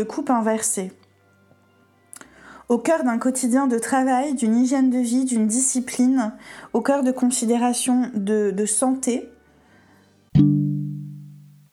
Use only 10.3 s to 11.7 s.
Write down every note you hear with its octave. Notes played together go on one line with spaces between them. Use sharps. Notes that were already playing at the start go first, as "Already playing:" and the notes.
D3 G3 B3 D4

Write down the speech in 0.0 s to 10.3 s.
coupe inversée. Au cœur d'un quotidien de travail, d'une hygiène de vie, d'une discipline, au cœur de considérations de santé